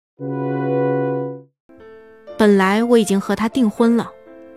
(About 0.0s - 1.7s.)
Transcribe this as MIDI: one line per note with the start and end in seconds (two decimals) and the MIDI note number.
0.20 1.41 49
0.20 1.41 65
0.20 1.41 66
0.20 1.41 71